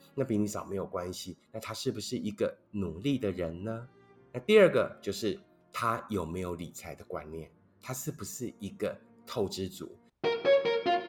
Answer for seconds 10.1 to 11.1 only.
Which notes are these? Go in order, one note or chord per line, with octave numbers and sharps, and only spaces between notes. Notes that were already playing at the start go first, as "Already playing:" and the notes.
A#4
C#5
A#4
F4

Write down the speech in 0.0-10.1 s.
那比你少没有关系。那他是不是一个努力的人呢？那第二个就是他有没有理财的观念？他是不是一个透支族？